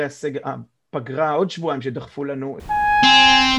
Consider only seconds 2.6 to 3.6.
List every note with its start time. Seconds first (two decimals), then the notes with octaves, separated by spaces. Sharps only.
2.72 G#5
3.03 C4